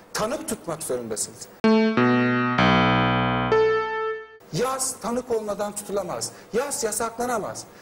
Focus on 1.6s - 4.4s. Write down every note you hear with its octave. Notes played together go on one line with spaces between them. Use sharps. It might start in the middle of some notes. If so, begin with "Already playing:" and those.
A3
B2
B1
A4